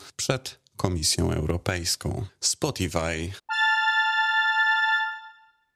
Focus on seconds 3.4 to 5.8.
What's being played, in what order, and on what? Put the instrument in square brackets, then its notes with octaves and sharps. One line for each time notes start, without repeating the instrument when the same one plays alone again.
[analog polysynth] A5 F6 A6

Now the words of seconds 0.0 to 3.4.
przed Komisją Europejską. Spotify